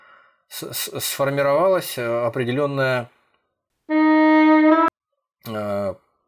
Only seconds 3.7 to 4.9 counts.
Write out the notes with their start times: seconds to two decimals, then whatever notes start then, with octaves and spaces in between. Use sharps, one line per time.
3.90 D#4
4.71 E4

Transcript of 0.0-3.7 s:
сформировалась э, определенная